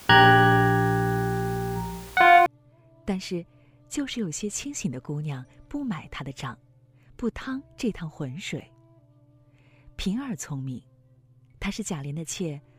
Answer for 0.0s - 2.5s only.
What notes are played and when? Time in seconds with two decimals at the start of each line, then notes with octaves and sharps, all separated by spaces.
0.09 A#1 G4 A#5 F#6 G#6
2.17 F4 F#5